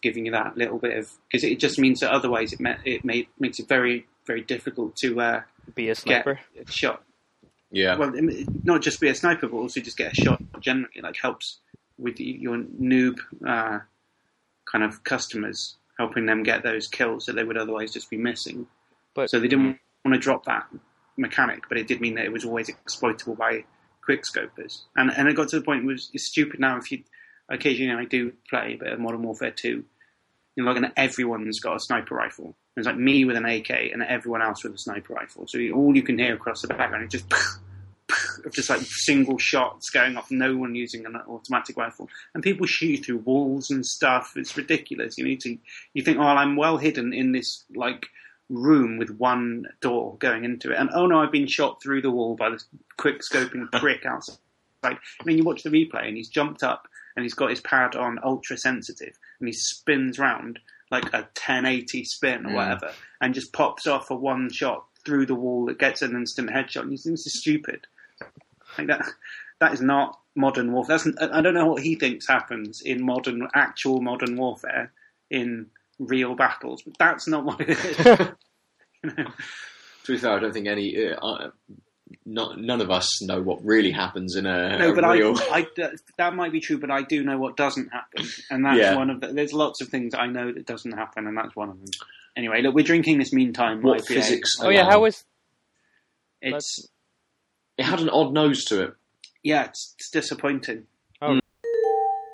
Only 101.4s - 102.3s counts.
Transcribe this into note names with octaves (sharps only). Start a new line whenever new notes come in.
A#4
A4
G5